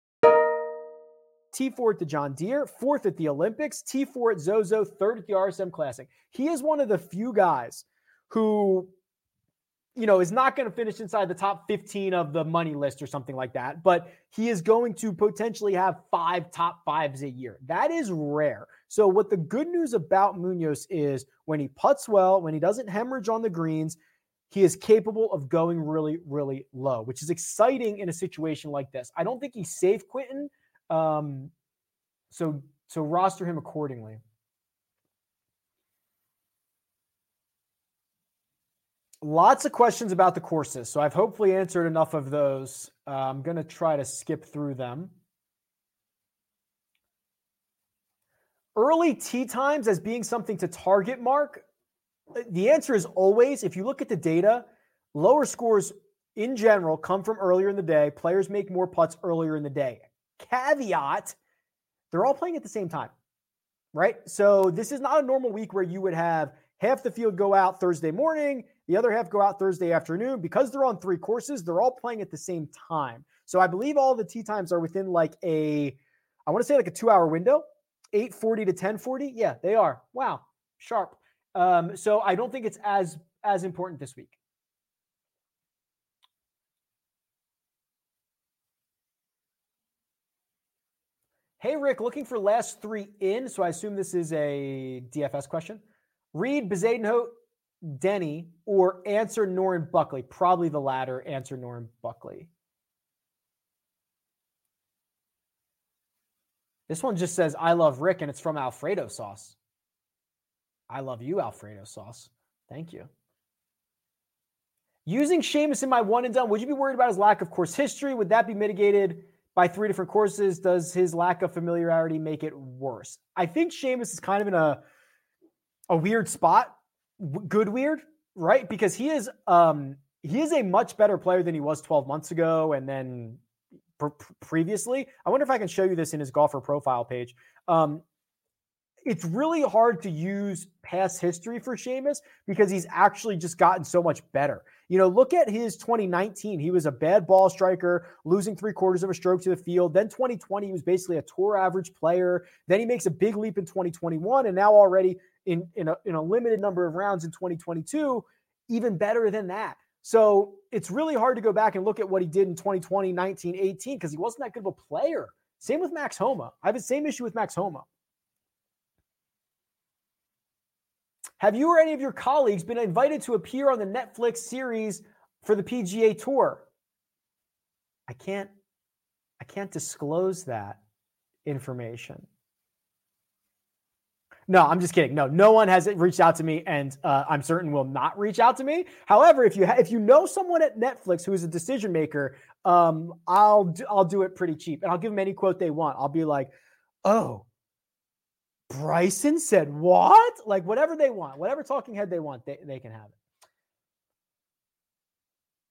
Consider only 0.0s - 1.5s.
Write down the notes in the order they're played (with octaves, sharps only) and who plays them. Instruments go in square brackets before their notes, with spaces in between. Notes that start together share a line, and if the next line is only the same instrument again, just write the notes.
[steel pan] A#4 D#5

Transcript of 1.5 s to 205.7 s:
T4 at the John Deere, fourth at the Olympics, T4 at Zozo, third at the RSM Classic. He is one of the few guys who you know, is not going to finish inside the top 15 of the money list or something like that, but he is going to potentially have five top fives a year. That is rare. So, what the good news about Munoz is when he puts well, when he doesn't hemorrhage on the greens, he is capable of going really, really low, which is exciting in a situation like this. I don't think he's safe, Quentin. Um, so, so roster him accordingly. Lots of questions about the courses. So I've hopefully answered enough of those. Uh, I'm going to try to skip through them. Early tee times as being something to target, Mark. The answer is always, if you look at the data, lower scores in general come from earlier in the day. Players make more putts earlier in the day. Caveat, they're all playing at the same time, right? So this is not a normal week where you would have half the field go out Thursday morning, the other half go out Thursday afternoon. Because they're on three courses, they're all playing at the same time. So I believe all the tee times are within like a, I want to say like a two hour window, 840 to 1040. Yeah, they are. Wow, sharp. Um, so I don't think it's as as important this week. Hey, Rick, looking for last three in. So I assume this is a DFS question. Reed, Bezuidenhout, Denny, or Ancer Noren Buckley. Probably the latter, Ancer Noren Buckley. This one just says, I love Rick, and it's from Alfredo sauce. I love you, Alfredo sauce. Thank you. Using Seamus in my one and done, would you be worried about his lack of course history? Would that be mitigated by three different courses? Does his lack of familiarity make it worse? I think Seamus is kind of in a a weird spot, good weird, right? Because he is um he is a much better player than he was 12 months ago and then pr- previously. I wonder if I can show you this in his golfer profile page. Um it's really hard to use past history for Seamus because he's actually just gotten so much better. You know, look at his 2019. He was a bad ball striker, losing three quarters of a stroke to the field. Then 2020, he was basically a tour average player. Then he makes a big leap in 2021, and now already in, in, a, in a limited number of rounds in 2022, even better than that. So it's really hard to go back and look at what he did in 2020, 19, 18, because he wasn't that good of a player. Same with Max Homa. I have the same issue with Max Homa. Have you or any of your colleagues been invited to appear on the Netflix series for the PGA Tour? I can't I can't disclose that information. No, I'm just kidding. No, no one has reached out to me, and uh, I'm certain will not reach out to me. However, if you ha- if you know someone at Netflix who is a decision maker, um, I'll I'll do it pretty cheap, and I'll give them any quote they want. I'll be like, "Oh, Bryson said what? Like whatever they want, whatever talking head they want, they, they can have it.